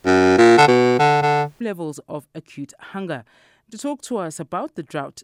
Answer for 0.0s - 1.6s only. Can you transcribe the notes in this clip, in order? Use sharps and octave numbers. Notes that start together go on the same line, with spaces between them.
F#2
A#2
D3
B2
D3
D3